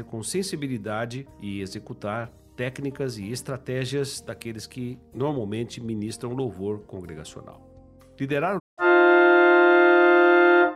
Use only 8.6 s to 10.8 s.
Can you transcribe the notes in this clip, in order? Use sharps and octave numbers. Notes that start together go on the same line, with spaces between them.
D#4 F4 C5 D#5 F5 A5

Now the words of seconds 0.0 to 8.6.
com sensibilidade e executar técnicas e estratégias daqueles que normalmente ministram louvor congregacional. Liderar